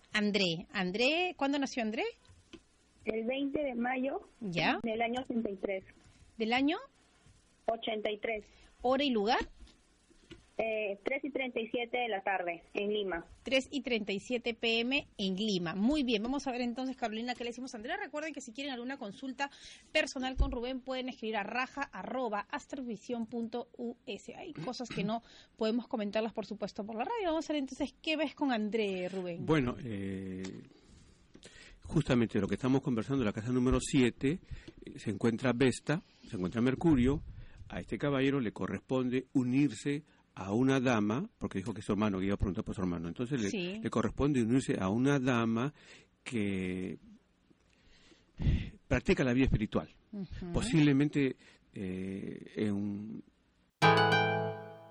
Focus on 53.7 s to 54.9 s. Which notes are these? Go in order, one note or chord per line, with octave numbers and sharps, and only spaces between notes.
A2 E3 G#3 G5
F#5
G5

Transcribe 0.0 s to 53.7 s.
André. André, ¿cuándo nació André? El 20 de mayo ¿Ya? del año 83. ¿Del año? 83. ¿Hora y lugar? Eh, 3 y 37 de la tarde, en Lima. 3 y 37 pm en Lima. Muy bien, vamos a ver entonces, Carolina, qué le decimos a Andrea. Recuerden que si quieren alguna consulta personal con Rubén, pueden escribir a raja arroba astrovision.us. Hay cosas que no podemos comentarlas, por supuesto, por la radio. Vamos a ver entonces qué ves con André, Rubén. Bueno, eh, justamente lo que estamos conversando en la casa número 7, eh, se encuentra Vesta, se encuentra Mercurio. A este caballero le corresponde unirse a una dama, porque dijo que es su hermano, que iba a preguntar por su hermano. Entonces le, Sí. le corresponde unirse a una dama que practica la vida espiritual. Posiblemente eh, en,